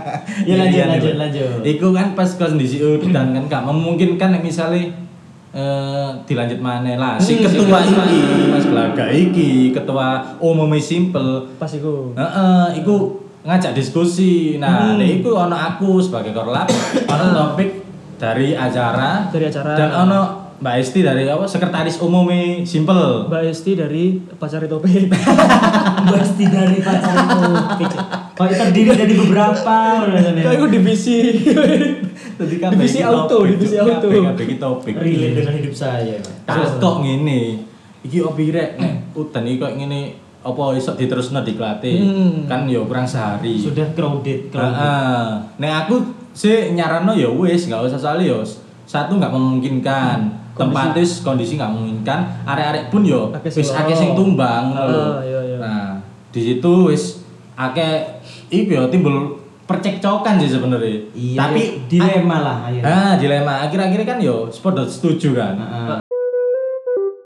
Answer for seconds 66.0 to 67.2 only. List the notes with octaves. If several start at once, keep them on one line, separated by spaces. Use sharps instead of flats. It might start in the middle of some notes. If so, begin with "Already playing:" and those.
B4
B4
C5
B4
G4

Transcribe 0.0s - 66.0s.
Ya lanjut Iya, lanjut iya. lanjut. Iku kan pas kondisi udan kan gak memungkinkan nek misale eh dilanjut mana lah si Hmm, ketua iki Mas Glaga iki ketua umumnya simple pas iku Heeh, iku ngajak diskusi. Nah, Hmm. iku ono aku sebagai korlap, ono topik dari acara Dari acara. dan ono Mbak Esti dari apa sekretaris umumnya simple. Mbak Esti dari pacari topik Pasti dari pacar itu. Kok terdiri dari beberapa kayak aku divisi Divisi auto, divisi auto. Kabeh topik. relate dengan hidup saya. Tak kok ngene. Iki opi rek nek udan iki kok ngene apa iso diterusno diklate. Hmm. Kan ya kurang sehari. Sudah crowded, crowded. Heeh. Nek aku sih nyarano ya wis nggak usah soalnya ya satu nggak memungkinkan tempatnya kondisi nggak memungkinkan arek-arek pun yo wis loro. akeh sing tumbang. Ah, iya, iya. nah di situ wis akeh iku yo timbul percekcokan sih sebenarnya Iya, tapi dilema lah akhirnya. ah dilema akhir-akhir kan yo sepeda setuju kan Heeh.